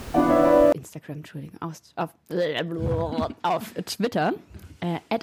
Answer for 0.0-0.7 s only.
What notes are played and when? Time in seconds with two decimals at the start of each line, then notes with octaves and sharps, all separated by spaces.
0.14 E3 B3 D4 D5 F#5
0.29 C#5 E5
0.45 B4 D5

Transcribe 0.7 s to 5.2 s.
Instagram, Entschuldigung, auf, auf, auf Twitter, äh,